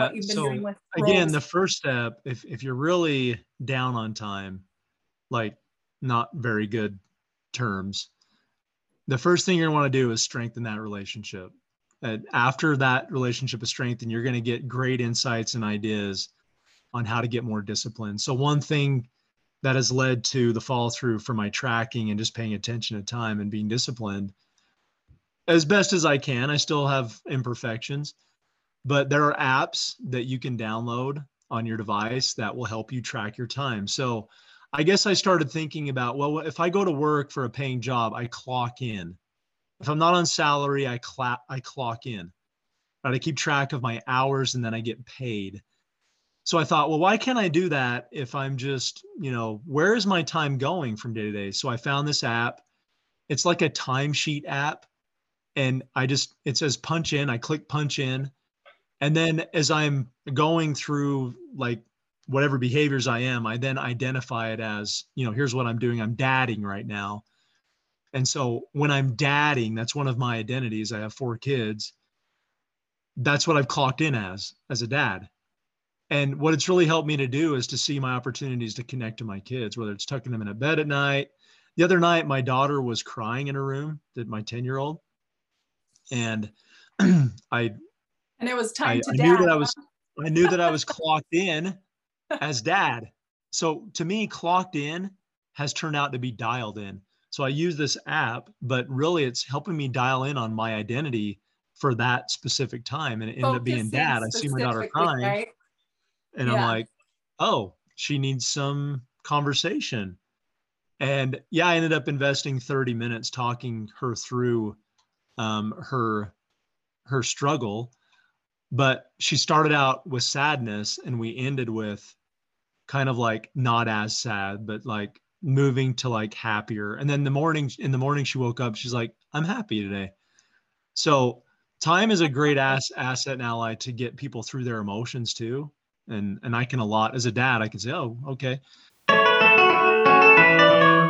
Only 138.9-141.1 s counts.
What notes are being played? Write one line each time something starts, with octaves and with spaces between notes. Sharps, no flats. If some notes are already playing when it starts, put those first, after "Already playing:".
A3 C#5
B4
A3 A4
F#4
E4
A3 F#4
C#4 F#4
A4
E3 B4
D5
E3
C#5